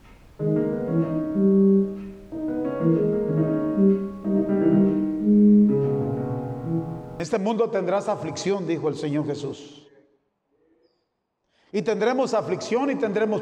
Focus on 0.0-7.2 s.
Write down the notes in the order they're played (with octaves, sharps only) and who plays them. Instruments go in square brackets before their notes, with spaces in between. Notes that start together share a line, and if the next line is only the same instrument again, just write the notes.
[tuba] D#3 [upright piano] G#3
[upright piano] A#3
B3
[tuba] E3 [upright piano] C#4
[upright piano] D#4
[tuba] G3
[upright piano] D#4
B3
C#4
[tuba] E3 [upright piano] A#3
[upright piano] G#3
A#3
[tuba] D#3 [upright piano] C#4
[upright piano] D#4
C#4
[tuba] G3
[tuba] G3 [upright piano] D#4
[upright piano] D#4
G3
E3
[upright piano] D#3 [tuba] G3
[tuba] G#3
[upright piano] C#3
B2
A#2
B2
[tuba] E3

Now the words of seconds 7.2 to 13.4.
este mundo tendrás aflicción, dijo el Señor Jesús. Y tendremos aflicción y tendremos